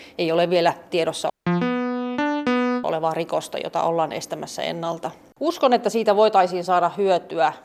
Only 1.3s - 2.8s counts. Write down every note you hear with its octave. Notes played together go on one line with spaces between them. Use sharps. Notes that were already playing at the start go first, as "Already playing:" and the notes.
F3
B3
D4
B3